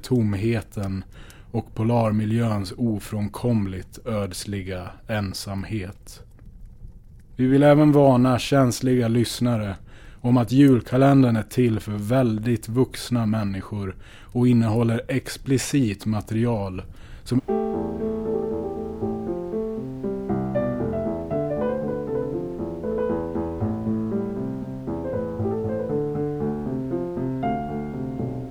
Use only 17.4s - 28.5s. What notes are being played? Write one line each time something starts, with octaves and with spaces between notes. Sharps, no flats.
A3 G4
E2
A3
E2 A4
G4
A4
E2
G4
A3
A1 G4
F3
A3
C3
G3
C2
B2 D5
F1
E5
E2
D3 E5
D5
D2 B4
C5
D3
B4
C3 A4
B4
A4
F3
E2
A3 B4
A4
B4
E2
E2
A1
A2
G3
C3
C3
E2
C5
A1 B4
A1 G4
A4
A1
C5
B4
D3 A4
D3
D2
C3
F3
C3
D2 F5
D2
C3
B1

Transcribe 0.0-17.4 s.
tomheten och polarmiljöns ofrånkomligt ödsliga ensamhet. Vi vill även varna känsliga lyssnare om att julkalendern är till för väldigt vuxna människor och innehåller explicit material som